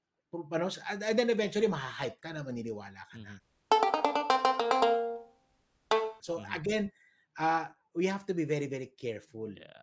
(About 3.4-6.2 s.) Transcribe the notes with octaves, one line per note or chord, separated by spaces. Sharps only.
A4
G4
D#4
D4
D4
C4
C4
A#3
C4
A#3
A3